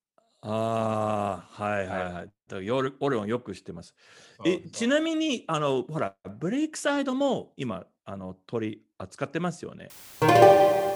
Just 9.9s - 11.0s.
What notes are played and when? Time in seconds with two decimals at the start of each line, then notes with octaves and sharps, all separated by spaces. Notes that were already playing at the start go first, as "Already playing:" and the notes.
10.22 D#3
10.29 F4
10.35 G3
10.42 G4